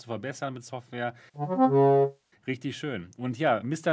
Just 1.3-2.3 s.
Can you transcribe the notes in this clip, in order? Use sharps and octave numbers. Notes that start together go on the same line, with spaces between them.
D3
F#3
C4
C#3